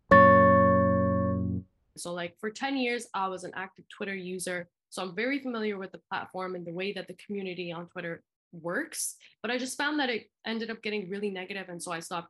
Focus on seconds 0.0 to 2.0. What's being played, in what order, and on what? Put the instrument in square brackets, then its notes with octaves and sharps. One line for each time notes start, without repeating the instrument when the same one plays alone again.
[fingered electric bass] F#2 A#2 [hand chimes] C#5 C#6 A6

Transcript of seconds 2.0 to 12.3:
So, like for 10 years, I was an active Twitter user. So I'm very familiar with the platform and the way that the community on Twitter works. But I just found that it ended up getting really negative, and so I stopped